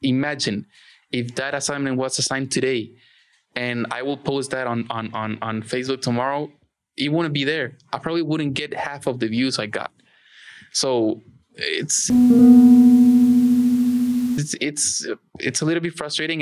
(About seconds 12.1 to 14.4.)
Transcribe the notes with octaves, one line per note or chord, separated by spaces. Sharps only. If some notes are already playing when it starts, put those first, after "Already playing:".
Already playing: B3
A#3
B3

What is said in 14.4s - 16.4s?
it's it's it's a little bit frustrating.